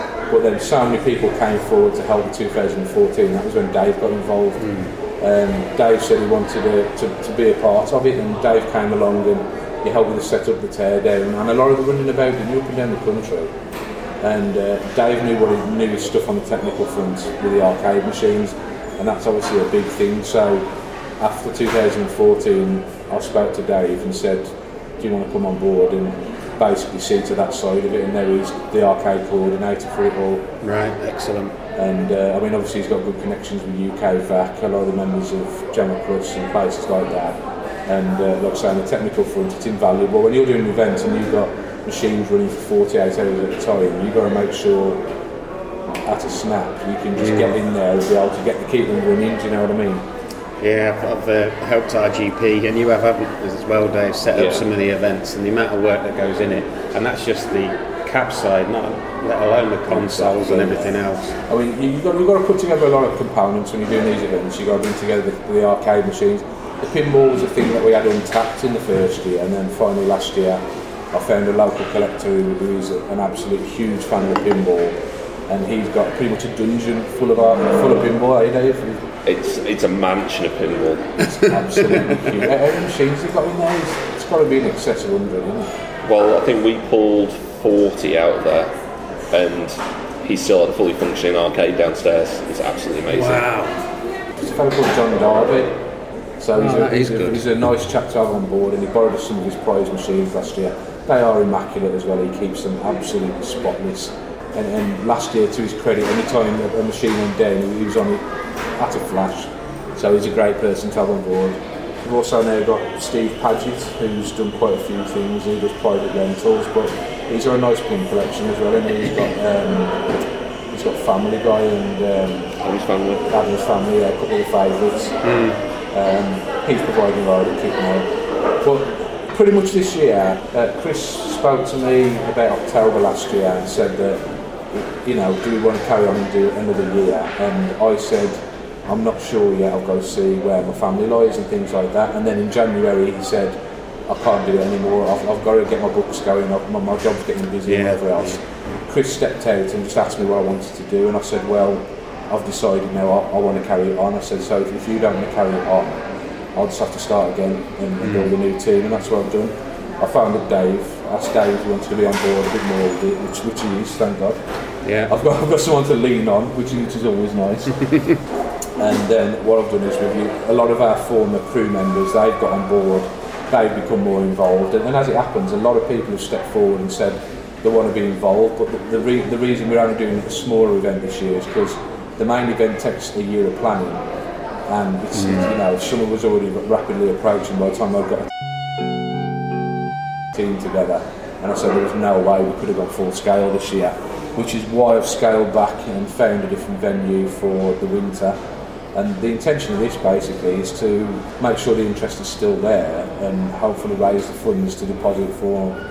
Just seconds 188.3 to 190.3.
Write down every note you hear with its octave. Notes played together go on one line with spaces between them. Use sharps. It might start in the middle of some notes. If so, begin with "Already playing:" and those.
Already playing: F#5
C#3
F#3 B3 F#4 A4
C#3 G5
F#3 B3 F#4 A4
D3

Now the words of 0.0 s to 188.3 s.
But then so many people came forward to help in 2014. That was when Dave got involved. Um, Dave said he wanted to, to, to be a part of it, and Dave came along and he helped with the set up, the tear down, and a lot of the running about, he knew up and down the country. And uh, Dave knew what he knew his stuff on the technical front with the arcade machines, and that's obviously a big thing. So after 2014, I spoke to Dave and said, "Do you want to come on board?" and basically see to that side of it, and now he's the arcade coordinator for it all. Right, excellent. And uh, I mean, obviously, he's got good connections with UK VAC, a lot of the members of JAMMA Plus and places like that. And uh, like I say, on the technical front, it's invaluable. When you're doing an event and you've got machines running for 48 hours at a time, you've got to make sure at a snap you can just get in there and be able to get the keep them running. Do you know what I mean? Yeah, I've uh, helped GP, and you have as well, Dave, set up Yeah. some of the events and the amount of work that goes in it, and that's just the cab side, not let alone the consoles and everything else. I mean, you- you've got, you've got to put together a lot of components when you're doing these events. You've got to bring together the, the arcade machines. The pinball was a thing that we had untapped in the first year, and then finally last year, I found a local collector who, who is an absolute huge fan of pinball, and he's got pretty much a dungeon full of art, full of pinball. Eh, Dave? It's it's a mansion of pinball. It's absolutely huge. How many machines have got in there? It's, it's got to be in excess of 100, isn't it? Well, I think we pulled 40 out of there, and he still had a fully functioning arcade downstairs. It's absolutely amazing. Wow. There's a fellow called John Darby. So he's, Oh, a, he's, a, he's a nice chap to have on board, and he borrowed us some of his prize machines last year. They are immaculate as well. He keeps them absolutely spotless. And, and last year, to his credit, any time a, a machine went down, he was on it at a flash. So he's a great person to have on board. We've also now got Steve Paget, who's done quite a few things. He does private rentals, but he's got a nice pin collection as well. And he's got um, he's got Family Guy and um, Addams family. Addams Family, yeah, a couple of favourites. Um, he's providing of kit now. But pretty much this year, uh, Chris spoke to me about October last year and said that, you know, do we want to carry on and do another year? And I said, I'm not sure yet. Got to see where my family lies and things like that. And then in January, he said, I can't do it anymore. I've, I've got to get my books going. I've, my, my job's getting busy and Yeah, whatever else. Chris stepped out and just asked me what I wanted to do, and I said, "Well, I've decided now. I, I want to carry it on." I said, "So if, you don't want to carry it on, I'll just have to start again and, and build a mm. new team," and that's what I've done. I found that Dave, I asked Dave if he wanted to be on board a bit more with it, which, which he is, thank God. Yeah. I've got, I've got someone to lean on, which, which is always nice. and then what I've done is review a lot of our former crew members, they've got on board, they've become more involved. And, and as it happens, a lot of people have stepped forward and said they want to be involved, but the, the, re- the reason we're only doing a smaller event this year is because the main event takes a year of planning. And it's, you know, summer was already rapidly approaching by the time I got a